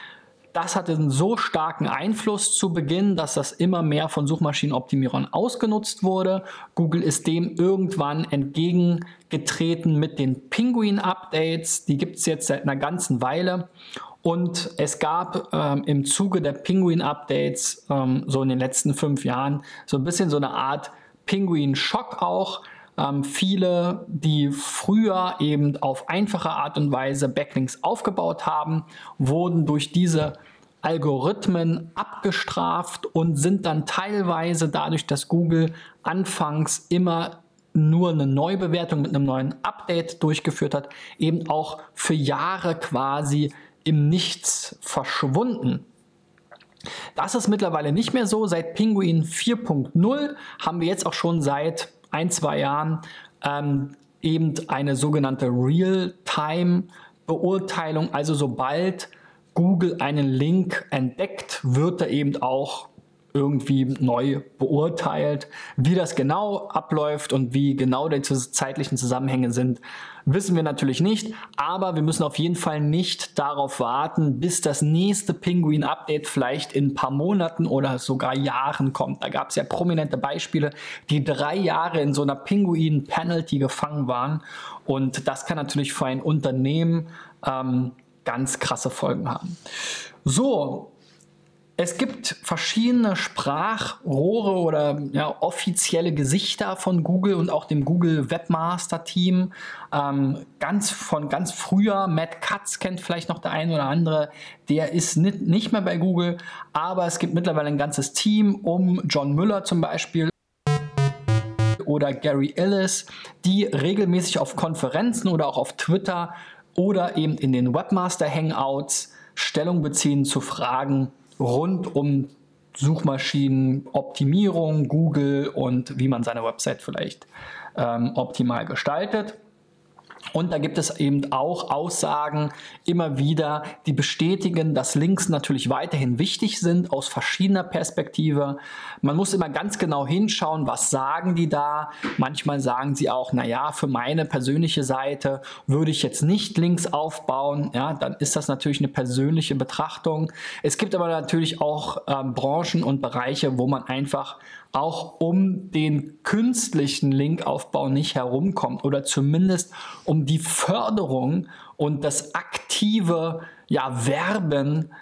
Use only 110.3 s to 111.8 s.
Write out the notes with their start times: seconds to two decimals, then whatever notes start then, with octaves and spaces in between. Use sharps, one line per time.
110.67 D3
110.98 C#3
111.28 A2
111.59 A2